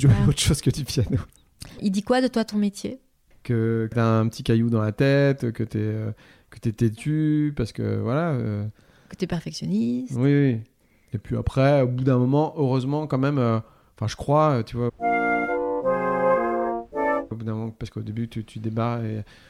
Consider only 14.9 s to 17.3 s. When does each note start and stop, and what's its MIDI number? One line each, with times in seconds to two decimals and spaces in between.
15.00 15.43 53
15.00 15.43 58
15.00 15.43 62
15.00 15.54 77
15.46 15.79 62
15.46 15.79 65
15.46 15.79 71
15.82 16.35 48
15.82 16.35 54
15.82 16.69 68
15.82 16.69 72
16.36 16.78 58
16.36 16.78 65
16.94 17.19 40
16.94 17.19 52
16.94 17.19 61
16.94 17.15 69
16.94 17.15 74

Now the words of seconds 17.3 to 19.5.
au bout d'un moment, parce qu'au début, tu, tu débarres et